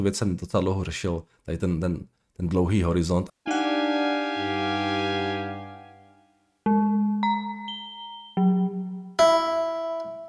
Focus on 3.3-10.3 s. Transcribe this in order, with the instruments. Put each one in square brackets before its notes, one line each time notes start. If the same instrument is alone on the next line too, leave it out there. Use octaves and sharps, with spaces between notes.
[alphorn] D4 [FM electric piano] D#4 F#5 [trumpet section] G4 F5 G#5
[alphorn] G2
[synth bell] G#3
A#5
G7
F#3
[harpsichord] E4